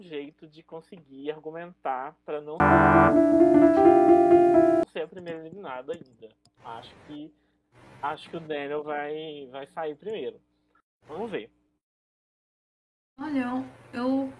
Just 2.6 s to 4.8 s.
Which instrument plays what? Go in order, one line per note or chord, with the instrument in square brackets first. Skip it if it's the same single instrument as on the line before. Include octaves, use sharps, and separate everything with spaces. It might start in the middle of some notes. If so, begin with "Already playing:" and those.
Already playing: [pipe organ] E2 D3 G3 D4 [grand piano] F4
[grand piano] E4
E4
D4
E4
E4
F4
D4
E4
G4
F4
F4
F4
E4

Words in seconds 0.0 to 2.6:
jeito de conseguir argumentar para não